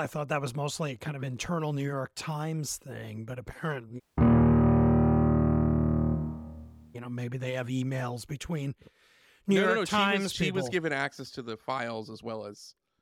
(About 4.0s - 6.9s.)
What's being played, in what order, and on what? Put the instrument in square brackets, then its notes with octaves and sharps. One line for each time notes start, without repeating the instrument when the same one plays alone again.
[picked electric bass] D#2 A#2